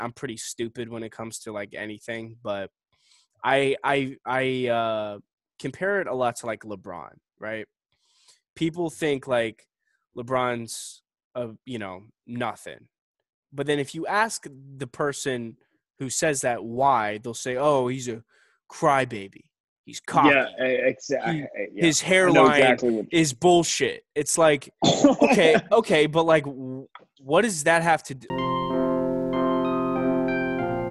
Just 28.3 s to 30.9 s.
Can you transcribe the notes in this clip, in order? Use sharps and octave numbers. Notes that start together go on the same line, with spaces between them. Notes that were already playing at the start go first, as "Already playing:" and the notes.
Already playing: C3 F3 A#5
C6
C3 F3
C3 F3 C6
D#6
C3 F3 G5
G5
A#2 F3 F5